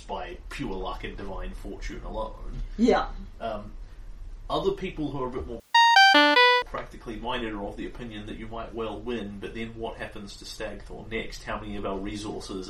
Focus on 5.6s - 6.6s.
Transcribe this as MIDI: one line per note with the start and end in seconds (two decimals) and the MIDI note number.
5.75 5.91 82
5.96 6.12 79
6.14 6.31 62
6.36 6.59 71